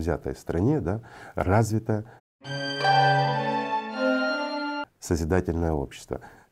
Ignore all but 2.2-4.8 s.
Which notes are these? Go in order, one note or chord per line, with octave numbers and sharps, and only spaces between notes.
C#3 G6
B4 D5 G5 A5
A3 C#4 A5
C4 D#5 F6
D4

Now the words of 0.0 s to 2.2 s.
взятой стране да, развитое